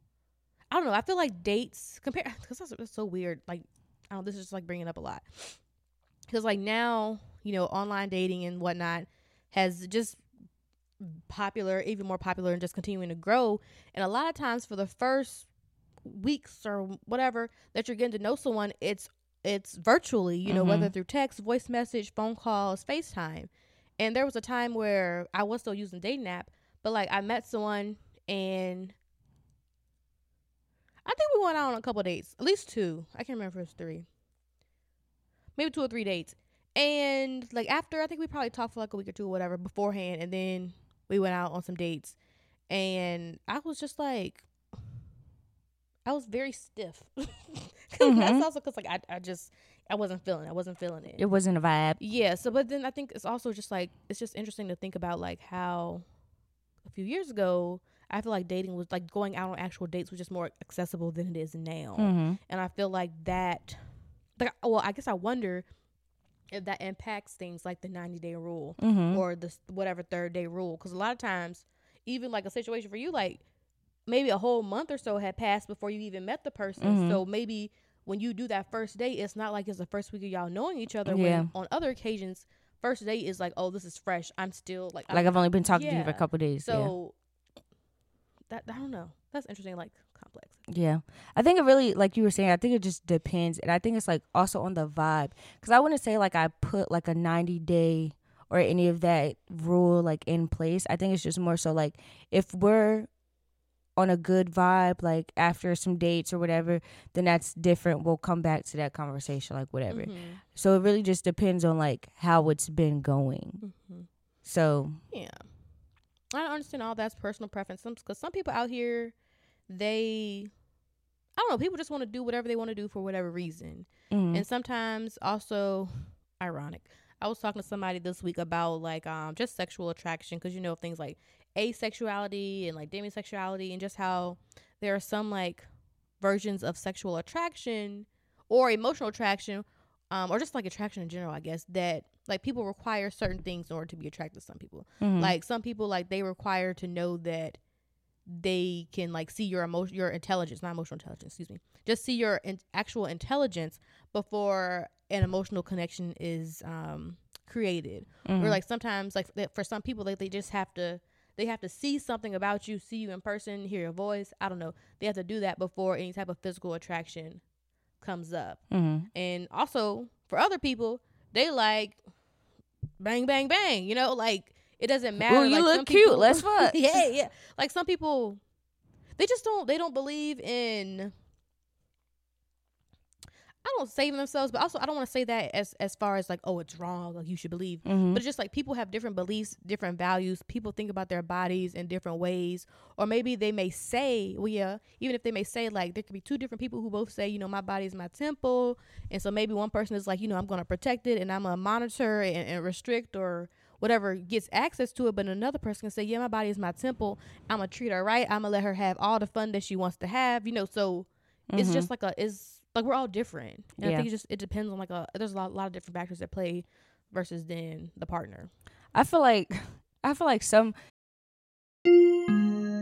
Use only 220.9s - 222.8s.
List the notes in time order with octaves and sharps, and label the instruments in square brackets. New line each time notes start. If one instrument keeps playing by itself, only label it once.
[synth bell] F4
G#3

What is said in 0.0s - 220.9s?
i don't know i feel like dates compare because that's, that's so weird like i don't this is just like bringing up a lot. Because like now you know online dating and whatnot has just popular even more popular and just continuing to grow. And a lot of times for the first weeks or whatever that you're getting to know someone it's it's virtually you know whether mm-hmm. through text voice message phone calls facetime. And there was a time where i was still using dating app but like i met someone and i think we went out on a couple dates at least two. I can't remember if it was three. Maybe two or three dates. And like after i think we probably talked for like a week or two or whatever beforehand and then we went out on some dates. And i was just like i was very stiff. 'Cause mm-hmm. that's also because like I, I just i wasn't feeling it. i wasn't feeling it. It wasn't a vibe. yeah so but then i think it's also just like it's just interesting to think about like how a few years ago i feel like dating was like going out on actual dates was just more accessible than it is now Mhm. and i feel like that like well i guess i wonder if that impacts things like the 90 day rule Mhm. or the whatever third day rule because a lot of times even like a situation for you like maybe a whole month or so had passed before you even met the person Mm-hmm. so maybe when you do that first date it's not like it's the first week of y'all knowing each other Yeah. when on other occasions first date is like oh this is fresh i'm still like, Like I'm, I've only been talking to you for a Yeah. couple days. yeah. so that i don't know that's interesting like complex Yeah. I think it really, like you were saying, I think it just depends. And I think it's like also on the vibe. Because I wouldn't say like I put like a 90 day or any of that rule like in place. I think it's just more so like if we're on a good vibe, like after some dates or whatever, then that's different. We'll come back to that conversation, like whatever. Mm-hmm. So it really just depends on like how it's been going. Mm-hmm. So, Yeah. I don't understand all that's personal preference. Because some people out here, they, I don't know, people just want to do whatever they want to do for whatever reason, mhm. and sometimes also, ironic. I was talking to somebody this week about like um just sexual attraction because you know things like asexuality and like demisexuality and just how there are some like versions of sexual attraction or emotional attraction um, or just like attraction in general, I guess, that like people require certain things in order to be attracted to some people. Mhm. Like some people, like they require to know that they can like see your emotion, your intelligence, not emotional intelligence, excuse me, just see your in- actual intelligence before an emotional connection is um, created. Or like sometimes, like for some people, like they just have to. They have to see something about you, see you in person, hear your voice. I don't know. They have to do that before any type of physical attraction comes up. Mhm. And also for other people, they like bang, bang, bang. You know, like it doesn't matter. You like, look cute. people- Let's fuck. yeah, yeah. Like some people, they just don't. They don't believe in. I don't saving themselves, but also I don't want to say that as as far as like, oh, it's wrong, like you should believe. Mhm. But it's just like people have different beliefs, different values. People think about their bodies in different ways, or maybe they may say, well, yeah, even if they may say like there could be two different people who both say, you know, my body is my temple, and so maybe one person is like, you know, I'm going to protect it and I'm gonna monitor and, and restrict or whatever gets access to it, but another person can say, yeah, my body is my temple. I'm gonna treat her right. I'm gonna let her have all the fun that she wants to have, you know. So it's just like a is like we're all different. And I think it just it depends on like a there's a lot, lot of different factors that play versus then the partner. I feel like I feel like some